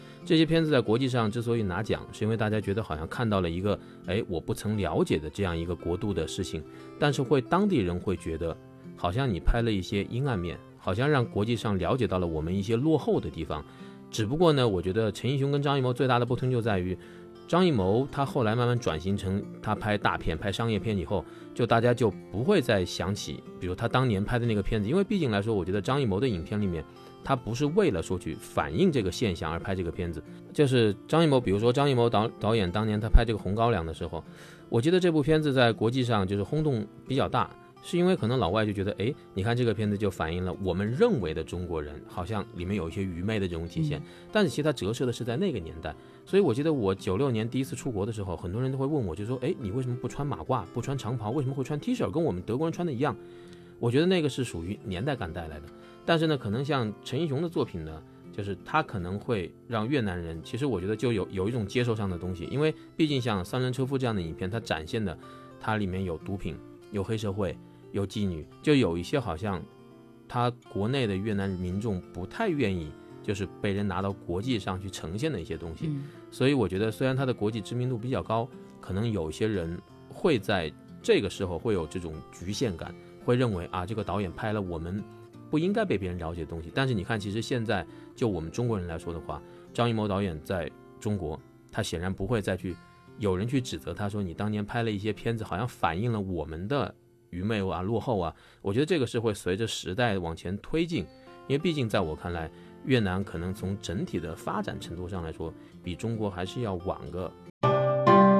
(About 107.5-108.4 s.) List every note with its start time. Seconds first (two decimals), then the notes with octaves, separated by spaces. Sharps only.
107.63 C3 D4
108.07 G3 F4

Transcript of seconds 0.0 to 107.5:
这些片子在国际上之所以拿奖，是因为大家觉得好像看到了一个哎我不曾了解的这样一个国度的事情，但是会当地人会觉得，好像你拍了一些阴暗面，好像让国际上了解到了我们一些落后的地方。只不过呢，我觉得陈奕迅跟张艺谋最大的不同就在于，张艺谋他后来慢慢转型成他拍大片、拍商业片以后，就大家就不会再想起，比如他当年拍的那个片子，因为毕竟来说，我觉得张艺谋的影片里面，他不是为了说去反映这个现象而拍这个片子，就是张艺谋，比如说张艺谋导导演当年他拍这个《红高粱》的时候，我记得这部片子在国际上就是轰动比较大。是因为可能老外就觉得，哎，你看这个片子就反映了我们认为的中国人，好像里面有一些愚昧的这种体现。但是其实它折射的是在那个年代，所以我记得我九六年第一次出国的时候，很多人都会问我，就说，哎，你为什么不穿马褂，不穿长袍，为什么会穿 T 恤，跟我们德国人穿的一样？我觉得那个是属于年代感带来的。但是呢，可能像陈英雄的作品呢，就是他可能会让越南人，其实我觉得就有有一种接受上的东西，因为毕竟像《三轮车夫》这样的影片，它展现的，它里面有毒品，有黑社会。有妓女，就有一些好像，他国内的越南民众不太愿意，就是被人拿到国际上去呈现的一些东西。嗯所以我觉得，虽然他的国际知名度比较高，可能有些人会在这个时候会有这种局限感，会认为啊，这个导演拍了我们不应该被别人了解的东西。但是你看，其实现在就我们中国人来说的话，张艺谋导演在中国，他显然不会再去有人去指责他说，你当年拍了一些片子，好像反映了我们的。愚昧啊，落后啊，我觉得这个是会随着时代往前推进，因为毕竟在我看来，越南可能从整体的发展程度上来说，比中国还是要晚个